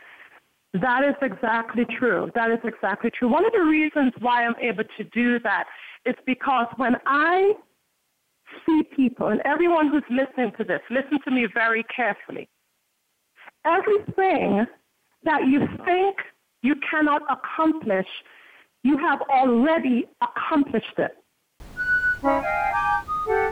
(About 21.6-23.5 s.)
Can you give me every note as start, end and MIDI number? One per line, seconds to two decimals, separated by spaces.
21.78 22.15 90
22.23 22.39 61
22.23 22.39 63
22.23 22.39 64
22.23 22.39 83
22.41 22.69 75
22.41 22.69 77
22.41 22.69 79
22.41 22.69 80
22.72 22.95 80
22.72 22.95 82
22.72 22.95 86
22.72 22.95 91
23.07 23.25 87
23.26 23.45 67
23.26 23.45 69
23.26 23.45 78